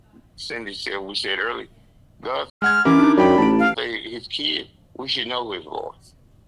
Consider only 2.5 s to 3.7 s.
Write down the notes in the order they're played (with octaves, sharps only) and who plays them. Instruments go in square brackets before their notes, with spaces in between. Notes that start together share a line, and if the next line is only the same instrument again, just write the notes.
[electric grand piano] G#3 F#5 G#6 [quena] F6
[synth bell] E3 C#4 G4 [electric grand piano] E4 A#4 [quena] D6
[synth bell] D4 D#4
[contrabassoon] F#2 [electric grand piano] D5 G5 D6 [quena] B5
[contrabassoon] A1 [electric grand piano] A5 D7
[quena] F5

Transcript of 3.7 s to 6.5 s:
say His kid, we should know His voice.